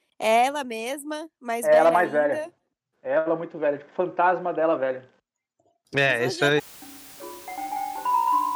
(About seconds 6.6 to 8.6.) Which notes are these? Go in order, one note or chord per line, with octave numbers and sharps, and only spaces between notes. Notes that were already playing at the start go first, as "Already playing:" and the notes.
C#4
F4 G#4 C#5
F#5
D4 G5
G#5
G5
G4 C5 A5
B5
A#5
B5
D4 C6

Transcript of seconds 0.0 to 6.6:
É ela mesma, mais é ela mais ainda? velha. É ela muito velha, tipo, fantasma dela velha. É, isso aí.